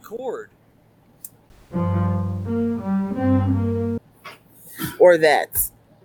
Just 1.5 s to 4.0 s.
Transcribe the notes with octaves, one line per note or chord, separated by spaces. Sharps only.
G2 F3
A#3
G3
G2 C4
A#3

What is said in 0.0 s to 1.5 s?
cord.